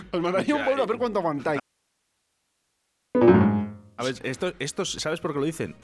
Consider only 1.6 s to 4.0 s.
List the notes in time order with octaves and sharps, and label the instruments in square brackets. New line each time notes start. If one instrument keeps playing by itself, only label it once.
[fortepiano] B3
A#2
F#2
A2
G#2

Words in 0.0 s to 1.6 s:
Os mandaría a un pueblo a ver cuánto aguantáis.